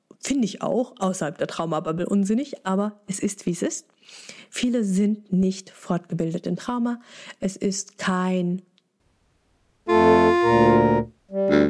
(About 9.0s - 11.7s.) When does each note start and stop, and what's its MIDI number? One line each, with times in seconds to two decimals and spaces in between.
9.89 10.28 41
9.89 10.28 57
9.89 10.92 65
9.89 10.28 69
10.43 10.98 38
10.43 10.98 46
10.43 10.98 70
11.31 11.63 55
11.50 11.67 38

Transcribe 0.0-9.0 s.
finde ich auch außerhalb der Traumabubble unsinnig, aber es ist wie es ist. Viele sind nicht fortgebildet in Trauma. Es ist kein